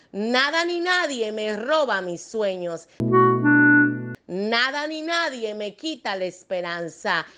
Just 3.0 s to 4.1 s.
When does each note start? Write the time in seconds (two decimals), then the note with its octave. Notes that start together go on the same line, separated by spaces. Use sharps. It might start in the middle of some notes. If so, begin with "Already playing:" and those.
Already playing: B2 A3 E4
3.10 F#4
3.43 D4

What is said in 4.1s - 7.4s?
Nada ni nadie me quita la esperanza.